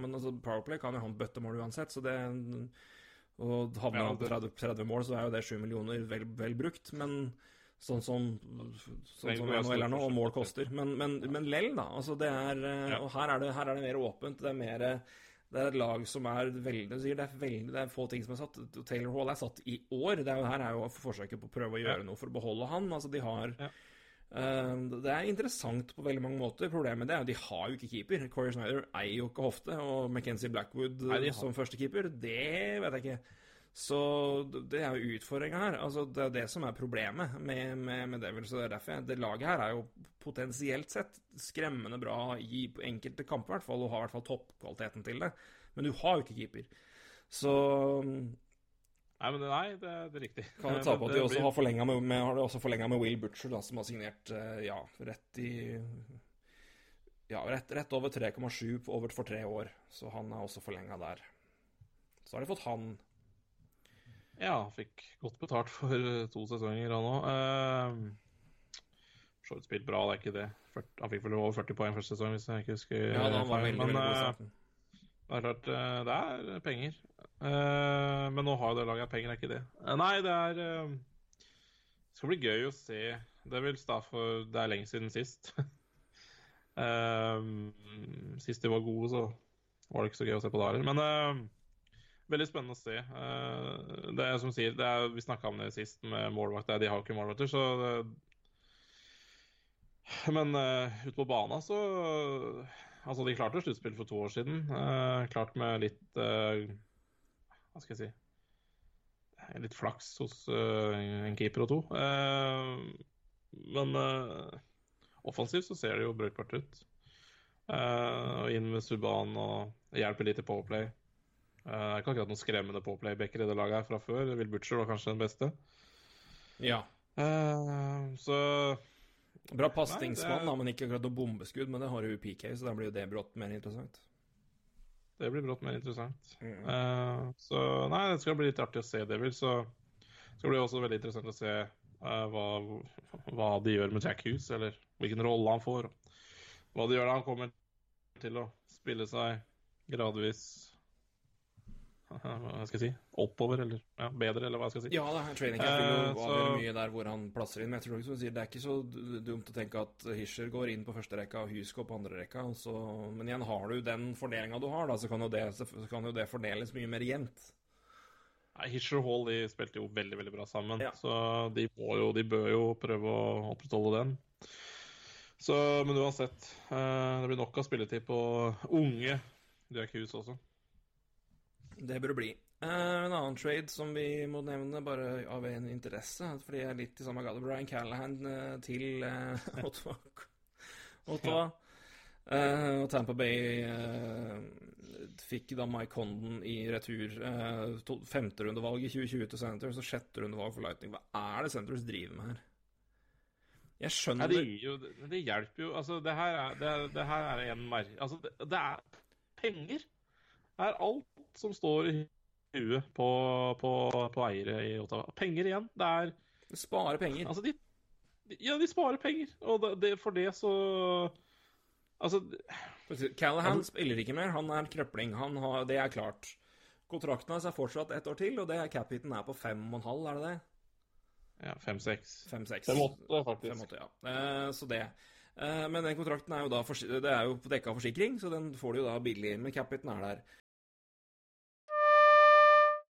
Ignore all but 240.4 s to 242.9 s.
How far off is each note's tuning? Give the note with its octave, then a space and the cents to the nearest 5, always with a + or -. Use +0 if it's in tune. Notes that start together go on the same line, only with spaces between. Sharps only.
D5 +30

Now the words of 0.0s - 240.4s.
Men altså, Powerplay kan jo ha en bøttemål uansett, så det Og havner Ja, han på 30, 30 mål, så er jo det sju millioner vel, vel brukt. Men sånn som Sånn som NHL er nå, og mål koster. Men, men, men lell, da. Altså, det er Ja. Og her er, det, her er det mer åpent. Det er mer det er et lag som er veldig sier, det er, veldig, det er få ting som er satt. Taylor Hall er satt i år. Det er jo, her er jo forsøket på å prøve å gjøre noe for å beholde han. Altså, de har Ja. uh, Det er interessant på veldig mange måter. Problemet er jo de har jo ikke keeper. Corey Snyder eier jo ikke hofte, og McKenzie Blackwood Nei, som førstekeeper, det vet jeg ikke. Så det er jo utfordringa her. Altså, det er det som er problemet med, med, med Devils. Og det er derfor jeg, det laget her er jo potensielt sett skremmende bra i enkelte kamper, i hvert fall, og har i hvert fall toppkvaliteten til det. Men du har jo ikke keeper. Så Nei, men det, nei, det, det er riktig. kan du ta på at de også har forlenga med, med, med Will Butcher, da, som har signert eh, ja, rett i Ja, rett, rett over 3,7 over for tre år. Så han er også forlenga der. Så har de fått han. Ja, fikk godt betalt for eh, to sesonger, han òg. Uh, så vidt spilt bra, det er ikke det. han fikk vel over 40 poeng første sesong, hvis jeg ikke husker Ja, da var veldig, Men, veldig god eh, starten. Det er klart, eh, det er penger. Men nå har jo det laget penger, er ikke det? Nei, det er Det skal bli gøy å se. Det vil stå for Det er lenge siden sist. Sist de var gode, så var det ikke så gøy å se på det heller. Men veldig spennende å se. Eh, Det er som sier, er, Vi snakka om det sist med målvakter. De har jo ikke målvakter, så det, men uh, ute på banen så Altså, de klarte sluttspill for to år siden. Eh, klart med litt eh, Hva skal jeg si Litt flaks hos eh, en keeper og to. Eh, men eh, offensivt så ser det jo brukbart ut. Uh, og inn med Subhaan og hjelper litt i powerplay. Er ikke akkurat noen skremmende powerplay-backer i det laget her fra før. Will Butcher var kanskje den beste. Ja. Uh, så Bra pastingsmann pasningsmann, det- men ikke akkurat noe bombeskudd. Men det har jo PK, så da blir jo det brått mer interessant. Det blir brått mer interessant. Mm. Uh, så nei, det skal bli litt artig å se det, vil. Så det skal bli også veldig interessant å se uh, hva, hva de gjør med Jack Hughes, eller hvilken rolle han får. Hva de gjør da han kommer til å spille seg gradvis Hva skal jeg si? Oppover, eller ja, bedre, eller hva jeg skal si. Ja, er training camp vil jo Eh, avgjøre mye der hvor han plasser inn. Men jeg tror ikke som du sier, det er ikke så dumt å tenke at Hischer går inn på første rekka og går på andre rekka. Så, men igjen, har du den fordelinga du har, da, så kan jo det, så kan jo det fordeles mye mer jevnt. Hischer og Hall de spilte jo veldig veldig bra sammen, Ja. så de, må jo, de bør jo prøve å opprettholde den. Så, Men uansett, eh, det blir nok av spilletid på unge Jack Hughes også. Det bør det bli. Eh, en annen trade som vi må nevne, bare av en interesse, fordi jeg er litt i samme gate. Brian Callahan eh, til uh, Ottawa. Ottawa. Uh, og Tampa Bay uh, fikk da Mike Condon i retur. Uh, Femterundevalg i 2020 til Senators og sjetterundevalg for Lightning. Hva er det Senators driver med her? Jeg skjønner det, gir jo, det hjelper jo Altså, det her er, det, det her er en mer... Altså, det, det er penger. Er alt som står i huet på, på, på eiere i Ottawa. Penger igjen. Det er Spare penger. Altså, de, de Ja, de sparer penger. Og det, det, for det så Altså Callahan spiller ikke mer, han er krøpling. Han har, det er klart. Kontrakten hans er fortsatt ett år til, og det er cap-hiten er på fem og en halv, er det det? Ja, fem-seks. Fem-seks. Fem-åtte, faktisk. Fem-åtte, ja. Eh, så det. Eh, men den kontrakten er jo da det er jo dekka av forsikring, så den får du jo da billig. Men cap-hiten er der.